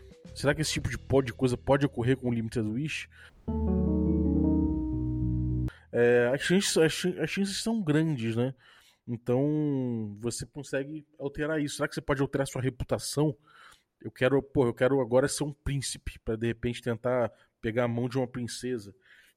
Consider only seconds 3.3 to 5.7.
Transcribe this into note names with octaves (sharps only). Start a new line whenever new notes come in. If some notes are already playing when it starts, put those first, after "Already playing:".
D#2 A3 A4
F#3 F#4
D#3
D#4
D#2 E3 E4
C#4
D#3
D#4
B1
B2
B1
B2